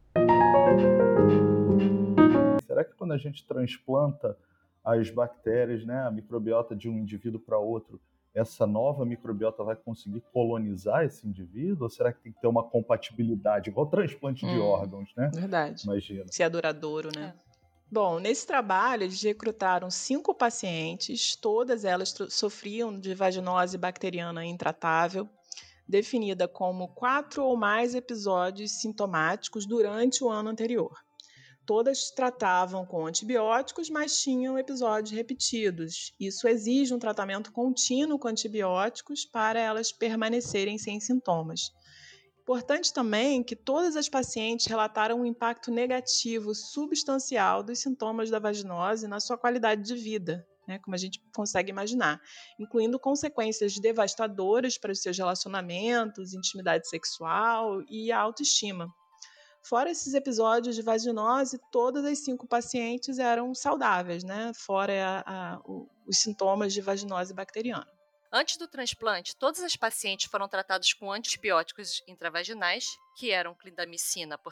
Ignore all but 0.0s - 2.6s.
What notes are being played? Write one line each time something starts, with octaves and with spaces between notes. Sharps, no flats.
A#2 F3 D#5
A#5
G#5
C#5
A#2 G3 C5
C5
A#4
G#2 D#3 G3 G#4
G#2 G3
A#2 F3 D#4
C#4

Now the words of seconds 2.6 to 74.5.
Será que quando a gente transplanta as bactérias, né, a microbiota de um indivíduo para outro, essa nova microbiota vai conseguir colonizar esse indivíduo? Ou será que tem que ter uma compatibilidade, igual transplante hum, de órgãos, né? Verdade. Imagina. Se é duradouro, né? É. Bom, nesse trabalho eles recrutaram cinco pacientes, todas elas sofriam de vaginose bacteriana intratável, definida como quatro ou mais episódios sintomáticos durante o ano anterior. Todas tratavam com antibióticos, mas tinham episódios repetidos. Isso exige um tratamento contínuo com antibióticos para elas permanecerem sem sintomas. Importante também que todas as pacientes relataram um impacto negativo substancial dos sintomas da vaginose na sua qualidade de vida, né, como a gente consegue imaginar, incluindo consequências devastadoras para os seus relacionamentos, intimidade sexual e a autoestima. Fora esses episódios de vaginose, todas as cinco pacientes eram saudáveis, né? Fora a, a, os sintomas de vaginose bacteriana. Antes do transplante, todas as pacientes foram tratadas com antibióticos intravaginais, que eram clindamicina por